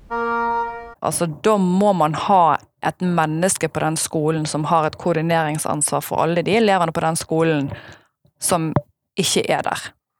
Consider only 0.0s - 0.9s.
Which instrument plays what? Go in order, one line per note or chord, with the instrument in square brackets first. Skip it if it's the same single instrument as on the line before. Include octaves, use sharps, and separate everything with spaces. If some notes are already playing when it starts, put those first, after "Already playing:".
[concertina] A#3 A#4